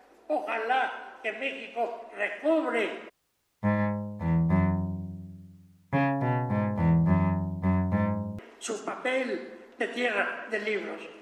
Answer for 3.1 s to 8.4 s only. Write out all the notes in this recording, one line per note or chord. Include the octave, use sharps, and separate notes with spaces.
G#2
E2
F#2
C#3
B2
G#2
E2
F#2
F#2
G#2